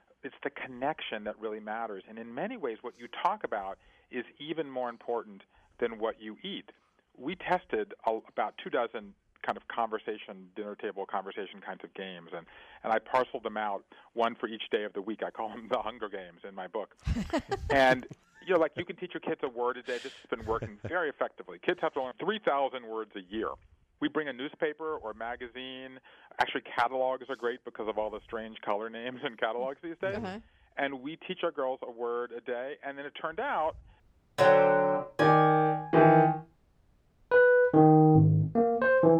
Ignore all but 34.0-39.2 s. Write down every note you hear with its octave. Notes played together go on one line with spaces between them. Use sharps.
D3 F#3 C4
D#3 D5 G#5
D#3 E3
B4
D#3
G#1
A#3
C5
E3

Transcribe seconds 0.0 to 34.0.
it's the connection that really matters. And in many ways, what you talk about is even more important than what you eat. We tested a, about two dozen kind of conversation, dinner table conversation kinds of games, and, and I parceled them out, one for each day of the week. I call them the Hunger Games in my book. and you know, like you can teach your kids a word a day. This has been working very effectively. Kids have to learn 3,000 words a year. We bring a newspaper or magazine. Actually, catalogs are great because of all the strange color names in catalogs these days. Uh-huh. And we teach our girls a word a day. And then it turned out